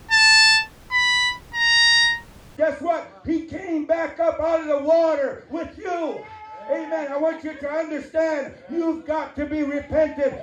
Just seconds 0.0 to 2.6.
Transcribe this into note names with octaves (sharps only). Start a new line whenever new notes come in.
A5
B5
A#5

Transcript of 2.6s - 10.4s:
guess what? He came back up out of the water with you. Amen. I want you to understand you've got to be repentant